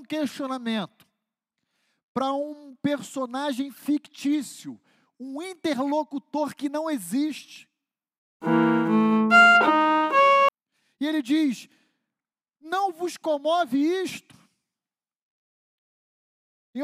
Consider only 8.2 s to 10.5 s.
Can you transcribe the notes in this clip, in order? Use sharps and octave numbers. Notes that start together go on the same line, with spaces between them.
E3 A#3
A3
F5
D#4
C#5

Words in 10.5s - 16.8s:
E ele diz: Não vos comove isto? Em